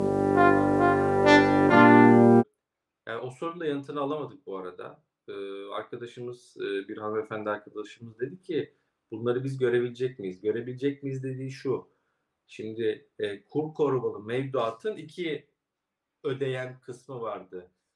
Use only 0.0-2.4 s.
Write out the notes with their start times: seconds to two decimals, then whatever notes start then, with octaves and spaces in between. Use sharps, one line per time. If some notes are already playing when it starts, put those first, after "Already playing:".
Already playing: G1 G2 G3
0.34 F4
0.79 F4
1.24 D4
1.70 A#2 G3 D4 F4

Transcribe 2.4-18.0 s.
yani o sorunun da yanıtını alamadık bu arada. E, arkadaşımız e, bir hanımefendi arkadaşımız dedi ki bunları biz görebilecek miyiz? Görebilecek miyiz dediği şu. Şimdi e, kur korumalı mevduatın iki ödeyen kısmı vardı.